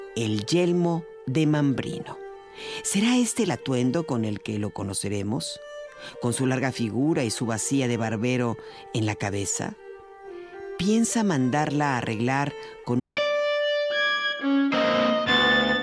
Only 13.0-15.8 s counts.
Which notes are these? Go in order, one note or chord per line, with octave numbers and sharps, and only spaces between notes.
D5
G#6
C#4
A#3 C4 D#5
D2 B3 A6